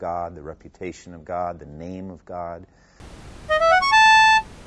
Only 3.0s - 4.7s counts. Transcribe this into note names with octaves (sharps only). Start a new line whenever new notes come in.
D#5
E5
F#5
C#6
A5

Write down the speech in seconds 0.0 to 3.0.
God, the reputation of God, the name of God.